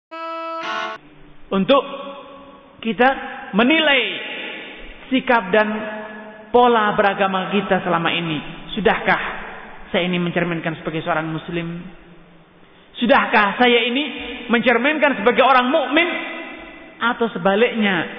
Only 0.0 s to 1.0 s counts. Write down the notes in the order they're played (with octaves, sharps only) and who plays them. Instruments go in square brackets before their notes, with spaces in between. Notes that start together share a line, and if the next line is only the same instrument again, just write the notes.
[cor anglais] E4
[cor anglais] A3 [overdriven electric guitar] F4 F#4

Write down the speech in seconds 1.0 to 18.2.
Untuk kita menilai sikap dan pola beragama kita selama ini. Sudahkah saya ini mencerminkan sebagai seorang muslim? Sudahkah saya ini mencerminkan sebagai orang mukmin atau sebaliknya